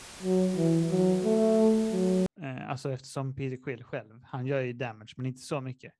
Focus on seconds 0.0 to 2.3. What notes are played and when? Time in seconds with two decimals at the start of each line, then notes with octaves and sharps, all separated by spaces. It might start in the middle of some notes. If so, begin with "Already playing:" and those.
0.23 F#3
0.57 E3
0.91 F#3
1.24 A3
1.92 F#3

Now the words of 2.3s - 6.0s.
Eh, alltså eftersom Peter Quill själv, han gör ju damage men inte så mycket.